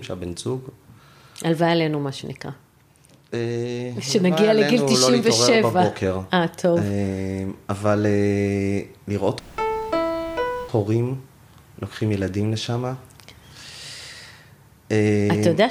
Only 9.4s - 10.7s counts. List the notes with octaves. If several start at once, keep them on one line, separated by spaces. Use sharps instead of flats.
A4
E4
B4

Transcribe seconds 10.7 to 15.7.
הורים לוקחים ילדים לשם, אתה יודע